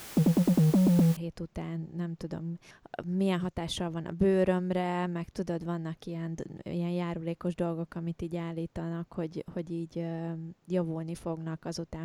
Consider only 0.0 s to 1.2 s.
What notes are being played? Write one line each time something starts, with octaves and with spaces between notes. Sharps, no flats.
D#3
E3
F3
F3
D#3
F#3
F3
E3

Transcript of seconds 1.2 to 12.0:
hét után, nem tudom, milyen hatással van a bőrömre, meg tudod, vannak ilyen, ilyen járulékos dolgok, amit így állítanak, hogy, hogy így javulni fognak azután,